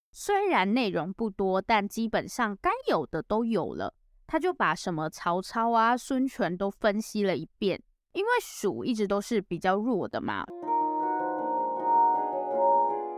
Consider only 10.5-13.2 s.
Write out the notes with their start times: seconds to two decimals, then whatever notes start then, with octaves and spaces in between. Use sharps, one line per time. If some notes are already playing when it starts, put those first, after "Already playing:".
Already playing: F4
10.62 D#4 A#4
10.81 D#4
11.00 F#4 B4
11.19 F3
11.38 A#3 D4
11.57 G#3
11.76 D#4 F#4
11.95 B3
12.14 D4 G#4 D#5
12.33 F#3
12.51 A#3 F4 A#4
12.70 B3
12.89 F4 G#4 D5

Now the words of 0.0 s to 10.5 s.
虽然内容不多，但基本上该有的都有了。他就把什么曹操啊、孙权都分析了一遍，因为蜀一直都是比较弱的嘛。